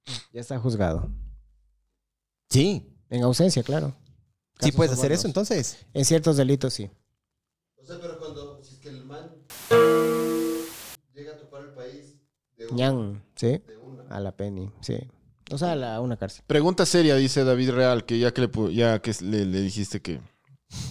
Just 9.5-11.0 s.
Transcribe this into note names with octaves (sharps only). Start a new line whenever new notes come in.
E3 A#3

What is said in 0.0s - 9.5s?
Ya está juzgado. Sí. En ausencia, claro. Sí Casos puedes hacer eso entonces. En ciertos delitos, sí. O sea, pero cuando, si es que el man